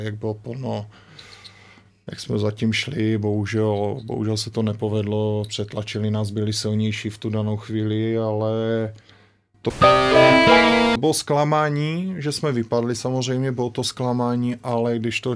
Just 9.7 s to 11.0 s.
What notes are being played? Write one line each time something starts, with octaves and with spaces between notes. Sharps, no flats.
C4 G4 D5 D#6
E4 A4 D#5
A#3 A#4 B4 G#5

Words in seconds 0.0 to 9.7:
jak bylo plno jak jsme zatím šli, bohužel, bohužel se to nepovedlo, přetlačili nás, byli silnější v tu danou chvíli, ale to